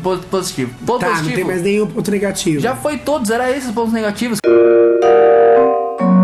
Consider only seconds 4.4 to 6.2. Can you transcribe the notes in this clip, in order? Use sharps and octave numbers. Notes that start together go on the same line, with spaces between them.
F4 F#4 A#4 D5 D#5
G4 A#4 D5 F5 F#5 D#6
C4
F#3 A#3 C#5 C#6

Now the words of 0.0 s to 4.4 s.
Ponto positivo. Ponto Tá, não positivo. tem mais nenhum ponto negativo. Já foi todos, era esses pontos negativos.